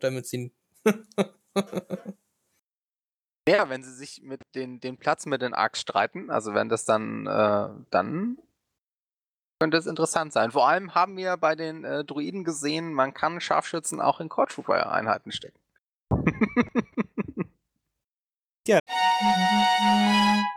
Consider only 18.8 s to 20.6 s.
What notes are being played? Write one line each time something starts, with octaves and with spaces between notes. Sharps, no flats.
F#5 A#5
G#3 F#5 A#5
F#3
G#3
G#3
G#5 B5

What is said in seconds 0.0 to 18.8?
damit sie. Ja, wenn sie sich mit den, den Platz mit den Arcs streiten, also wenn das dann, äh, dann könnte es interessant sein. Vor allem haben wir bei den äh, Druiden gesehen, man kann Scharfschützen auch in Core Trooper-Einheiten stecken. ja,